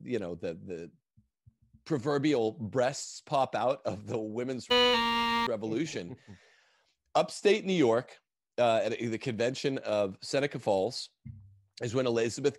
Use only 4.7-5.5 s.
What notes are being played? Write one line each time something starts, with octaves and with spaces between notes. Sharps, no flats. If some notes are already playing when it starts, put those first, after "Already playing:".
Already playing: B3
A#3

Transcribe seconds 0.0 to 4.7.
you know the the proverbial breasts pop out of the women's